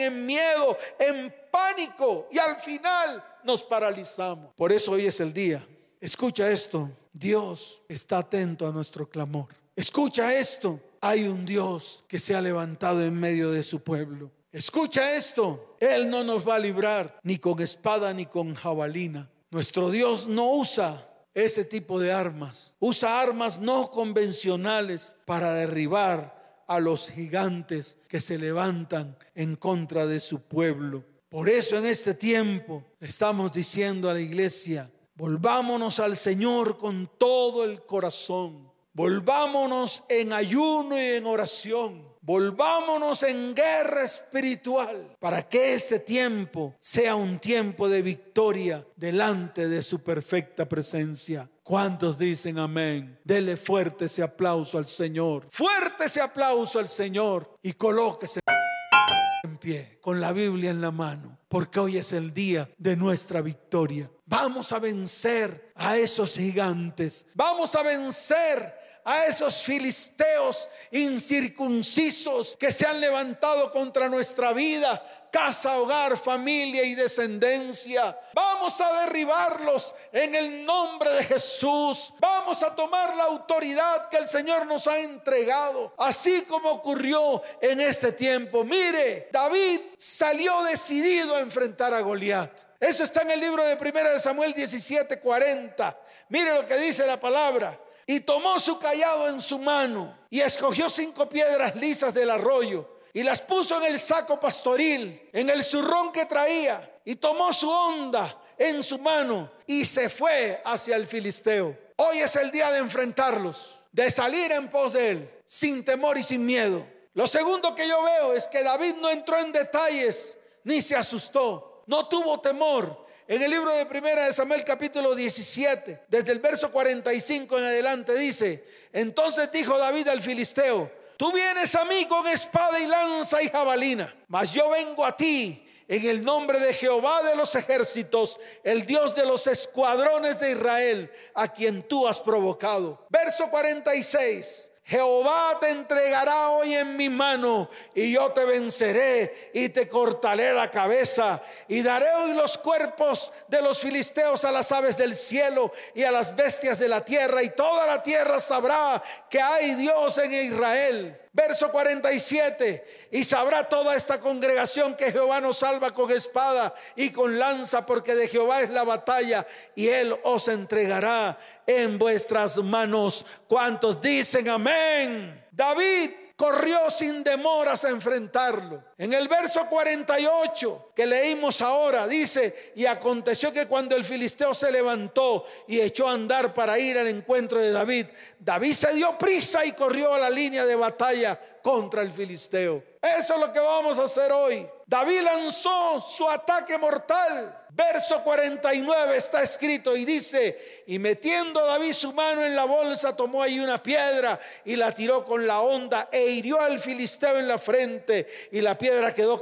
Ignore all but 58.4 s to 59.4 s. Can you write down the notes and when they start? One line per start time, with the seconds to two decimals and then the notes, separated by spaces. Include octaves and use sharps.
58.48 F5 F#6 C#7
58.92 G#5 C6 F6 D7 E7 G7
59.08 G5 G7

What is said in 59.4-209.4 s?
en pie con la Biblia en la mano, porque hoy es el día de nuestra victoria. Vamos a vencer a esos gigantes. Vamos a vencer a esos filisteos incircuncisos que se han levantado contra nuestra vida, casa, hogar, familia y descendencia. Vamos a derribarlos en el nombre de Jesús. Vamos a tomar la autoridad que el Señor nos ha entregado, así como ocurrió en este tiempo. Mire, David salió decidido a enfrentar a Goliat. Eso está en el libro de Primera de Samuel 17:40. Mire lo que dice la palabra. Y tomó su callado en su mano y escogió cinco piedras lisas del arroyo y las puso en el saco pastoril, en el zurrón que traía, y tomó su onda en su mano y se fue hacia el filisteo. Hoy es el día de enfrentarlos, de salir en pos de él, sin temor y sin miedo. Lo segundo que yo veo es que David no entró en detalles ni se asustó, no tuvo temor, en el libro de Primera de Samuel capítulo 17, desde el verso 45 en adelante dice, entonces dijo David al filisteo, tú vienes a mí con espada y lanza y jabalina, mas yo vengo a ti en el nombre de Jehová de los ejércitos, el Dios de los escuadrones de Israel, a quien tú has provocado. Verso 46. Jehová te entregará hoy en mi mano y yo te venceré y te cortaré la cabeza y daré hoy los cuerpos de los filisteos a las aves del cielo y a las bestias de la tierra y toda la tierra sabrá que hay Dios en Israel. Verso 47, y sabrá toda esta congregación que Jehová nos salva con espada y con lanza, porque de Jehová es la batalla, y él os entregará en vuestras manos. ¿Cuántos dicen amén? David corrió sin demoras a enfrentarlo. En el verso 48 que leímos ahora dice, y aconteció que cuando el filisteo se levantó y echó a andar para ir al encuentro de David, David se dio prisa y corrió a la línea de batalla contra el filisteo. Eso es lo que vamos a hacer hoy. David lanzó su ataque mortal. Verso 49 está escrito y dice, y metiendo David su mano en la bolsa, tomó ahí una piedra y la tiró con la onda e hirió al filisteo en la frente y la piedra quedó